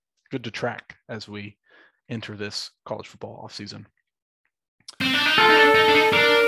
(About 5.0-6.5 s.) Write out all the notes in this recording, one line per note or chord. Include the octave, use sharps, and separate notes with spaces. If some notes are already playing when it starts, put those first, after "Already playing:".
C4
D4
D#4
F4 A4
D#4
D4
D#4
D4
D#4
D4 A#4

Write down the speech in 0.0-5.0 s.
good to track as we enter this college football offseason.